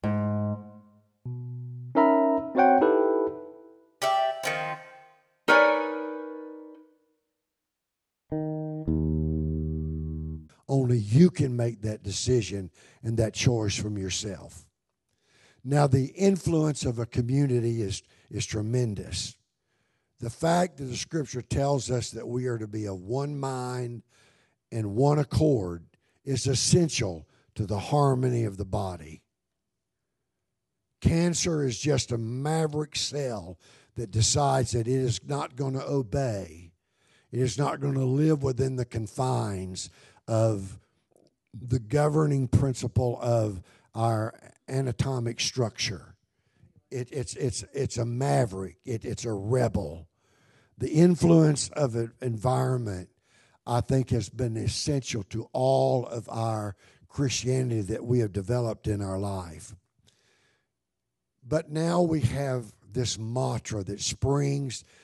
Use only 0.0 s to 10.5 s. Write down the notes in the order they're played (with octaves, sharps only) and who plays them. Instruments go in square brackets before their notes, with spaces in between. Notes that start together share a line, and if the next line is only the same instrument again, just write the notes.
[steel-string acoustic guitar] G#2
[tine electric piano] B2
C#4 D#4 A#4 E5 A#5 B5
C4 F#4 C5 C#5 F#5 G5
D#4 E4 G4 A4 B4
[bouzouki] G4 D5 E5
D#3 F3 C4
[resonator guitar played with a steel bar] D#4 A#4 B4 C#5 D5 G#5
[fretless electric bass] D#3
D#2